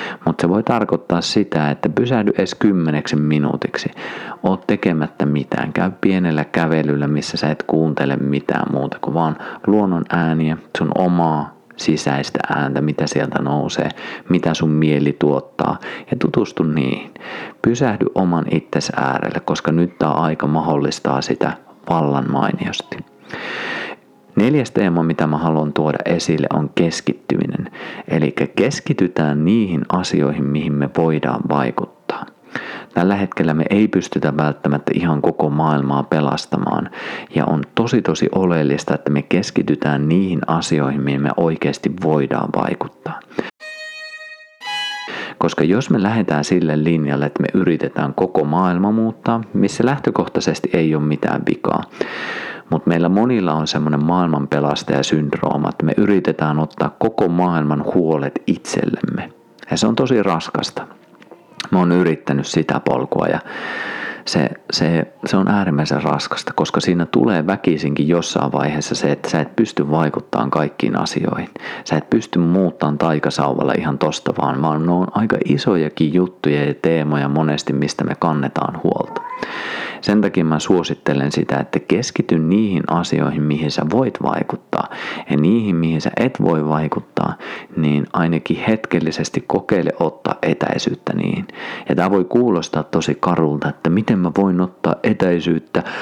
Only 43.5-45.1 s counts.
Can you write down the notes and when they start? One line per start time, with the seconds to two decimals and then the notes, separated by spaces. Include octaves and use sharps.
43.61 D#5
44.61 G#5 B5